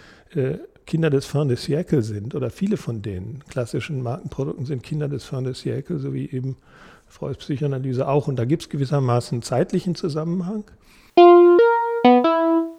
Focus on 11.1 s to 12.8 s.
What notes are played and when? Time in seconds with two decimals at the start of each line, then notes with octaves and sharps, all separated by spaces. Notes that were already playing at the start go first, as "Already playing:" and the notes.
11.17 F4
11.59 A#4
12.04 B3
12.24 E4